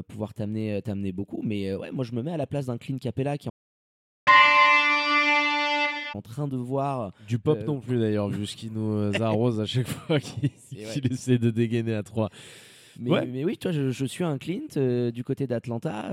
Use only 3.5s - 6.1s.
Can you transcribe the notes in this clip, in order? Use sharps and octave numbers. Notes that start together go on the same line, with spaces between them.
D4 C6 A#6 C7